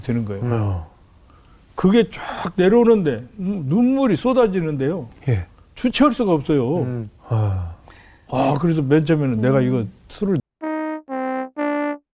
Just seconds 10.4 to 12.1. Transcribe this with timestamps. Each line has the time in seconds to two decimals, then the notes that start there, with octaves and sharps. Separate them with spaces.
10.63 D#4
11.10 C4
11.58 D4